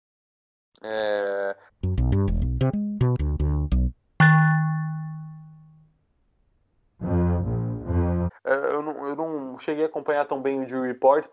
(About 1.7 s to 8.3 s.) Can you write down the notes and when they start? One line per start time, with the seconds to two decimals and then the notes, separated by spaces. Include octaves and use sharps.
1.83 F#2
1.98 B1
2.12 G2
2.28 E1
2.42 B1
2.61 C3
2.73 G#3
3.01 B2
3.19 D2
3.40 D2
3.72 B1
4.20 D#3 F#6 A6
7.04 F2
7.44 A#1
7.87 F2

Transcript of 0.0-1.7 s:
é,